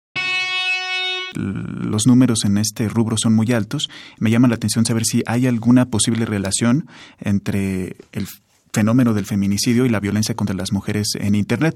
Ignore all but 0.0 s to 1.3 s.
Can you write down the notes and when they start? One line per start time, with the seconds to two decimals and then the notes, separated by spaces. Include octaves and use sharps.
0.16 F#4